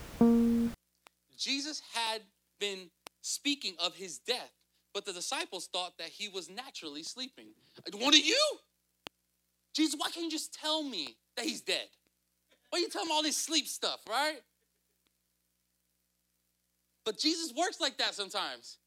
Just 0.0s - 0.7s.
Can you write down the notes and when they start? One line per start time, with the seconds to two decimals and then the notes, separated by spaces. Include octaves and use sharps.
0.21 A#3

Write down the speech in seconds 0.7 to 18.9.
Jesus had been speaking of his death, but the disciples thought that he was naturally sleeping. What are you? Jesus, why can't you just tell me that he's dead? Why are you tell him all this sleep stuff, right? But Jesus works like that sometimes.